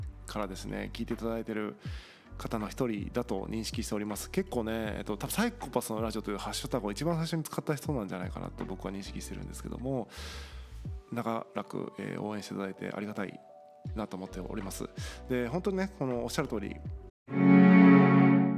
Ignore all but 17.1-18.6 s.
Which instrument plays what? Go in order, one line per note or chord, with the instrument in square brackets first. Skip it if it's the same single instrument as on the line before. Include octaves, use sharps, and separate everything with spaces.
[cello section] C#3 F#3 A3 C#4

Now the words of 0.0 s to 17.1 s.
からですね聞いていただいてる方の一人だと認識しております。結構ね、えっと、多分サイコパスのラジオというハッシュタグを一番最初に使った人なんじゃないかなと僕は認識してるんですけども長らく、えー、応援していただいてありがたいなと思っております。で本当にねこのおっしゃる通り